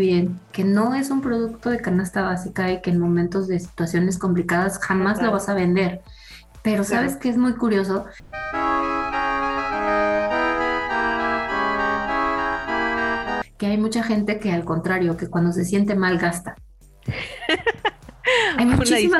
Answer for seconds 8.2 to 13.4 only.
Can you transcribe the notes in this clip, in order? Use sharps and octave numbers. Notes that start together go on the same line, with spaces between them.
D#5 G5
C#4 E4 G#4 C#5 E5
E5 G#5
C#4 G#4 G5 A#5
G#5
A#5
E5 G#5
G#3 D#4 G#4 G5
E5
D#5 G5
B3 E4 G#4 G5 A#5
G#5 B5
A#3 E4 G4 G5 A#5
E5 G#5
G#3 C#4 G4 G#5 B5
G5 A#5
C#4 E4 G#4 E5 G#5
G5 A#5
A#3 E4 G4 G#5 B5
G5 A#5
G#3 B3 G5 A#5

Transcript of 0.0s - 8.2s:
bien, que no es un producto de canasta básica y que en momentos de situaciones complicadas jamás lo vas a vender. Pero sabes que es muy curioso